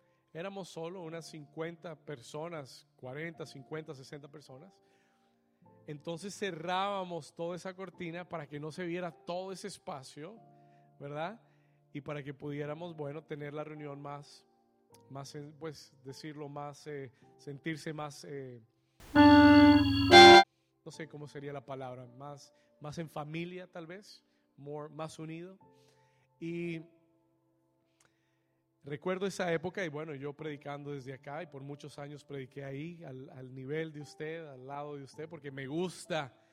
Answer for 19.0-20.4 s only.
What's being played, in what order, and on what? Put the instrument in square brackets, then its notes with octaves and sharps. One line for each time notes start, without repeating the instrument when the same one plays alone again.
[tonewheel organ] E2 G#2 C#4 [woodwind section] D4
[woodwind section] G3 [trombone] F4 [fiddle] F5 G5